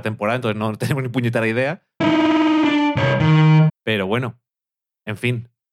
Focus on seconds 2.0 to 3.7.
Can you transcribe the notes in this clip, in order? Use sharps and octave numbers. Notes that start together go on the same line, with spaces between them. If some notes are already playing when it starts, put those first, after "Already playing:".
D#4 E4
D4
C2 C#5
D#3